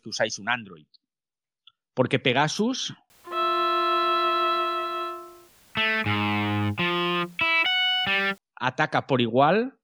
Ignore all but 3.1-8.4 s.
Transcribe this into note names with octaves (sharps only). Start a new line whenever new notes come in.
F4 E5
A3
G#2
F3
E4
F#5
G3